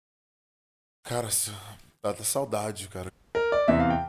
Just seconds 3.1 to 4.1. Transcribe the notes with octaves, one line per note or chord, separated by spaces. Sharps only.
A#4
D5
E2 C3 E3 E5
F5
G5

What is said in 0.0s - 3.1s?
Cara, dá até saudade, cara.